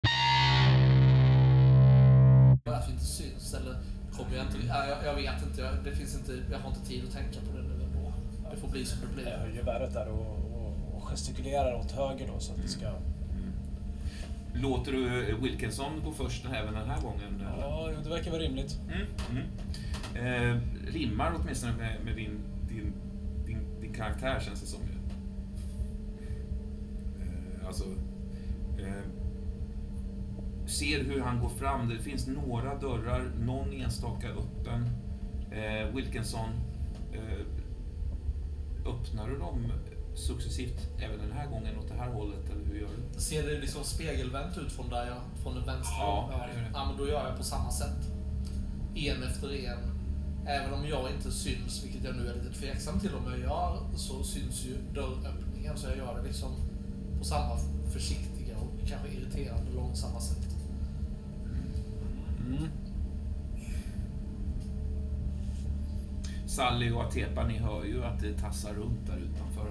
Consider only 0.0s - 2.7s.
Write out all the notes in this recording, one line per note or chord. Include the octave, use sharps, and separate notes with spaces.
C2 A#5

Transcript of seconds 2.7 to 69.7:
bara att vi inte syns? Eller kommer jag inte... Ja, jag, jag vet inte. Jag, det finns inte. Jag har inte tid att tänka på det nu ändå. Det får bli som det Jag blir. höjer geväret där och, och, och gestikulerar åt höger då så att det ska... Låter du eh, Wilkinson gå först även den här gången? eller? Ja, det verkar vara rimligt. Mm, mm. Eh, rimmar åtminstone med, med din, din, din, din karaktär känns det som ju. Eh, alltså... Eh, ser hur han går fram. Det finns några dörrar, någon enstaka öppen. Eh, Wilkinson, eh, öppnar du dem successivt även den här gången åt det här hållet, eller hur gör du? Ser det liksom spegelvänt ut från där jag... Från den vänstra? Ja, det det. ja, men då gör jag på samma sätt. En efter en. Även om jag inte syns, vilket jag nu är lite tveksam till om jag gör, så syns ju dörröppningen. Så jag gör det liksom på samma försiktiga och kanske irriterande långsamma sätt. Mm. Sally och Atepa, ni hör ju att det tassar runt där utanför.